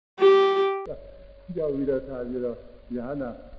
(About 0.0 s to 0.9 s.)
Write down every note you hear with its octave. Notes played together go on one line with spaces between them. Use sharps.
G4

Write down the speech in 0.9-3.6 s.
ကြောက်ပြီးတော့ထပြေးတော့ယဟနာ